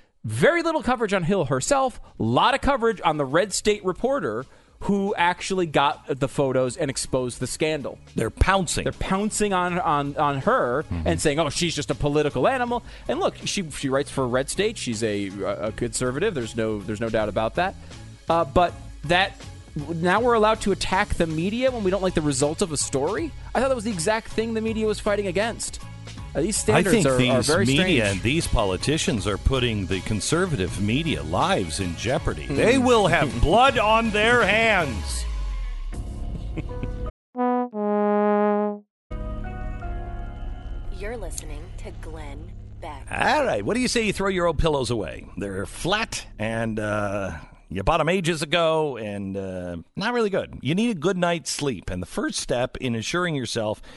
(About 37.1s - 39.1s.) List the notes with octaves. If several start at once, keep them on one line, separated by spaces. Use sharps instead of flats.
B3
G#3